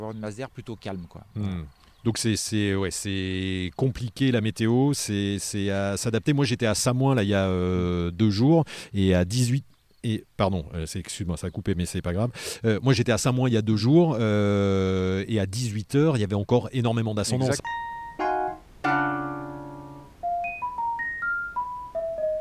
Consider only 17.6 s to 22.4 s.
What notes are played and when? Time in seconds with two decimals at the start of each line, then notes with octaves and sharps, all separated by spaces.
17.65 A#5 A#6
18.19 D#4 F#4 F5 F#5 G#5 C6
18.84 C#3 D4 F4 F#5
20.23 F5
20.44 D#7
20.62 B5
20.78 A#5
20.99 A#6
21.22 F6
21.56 B5
21.95 E5
22.18 D#5